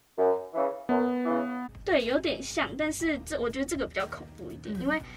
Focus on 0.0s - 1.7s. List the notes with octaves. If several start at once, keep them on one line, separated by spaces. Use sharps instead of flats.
F#2
C#3 E3
F#2 B3
C#3 E3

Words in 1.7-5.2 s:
对，有点像，但是这我觉得这个比较恐怖一点，嗯、因为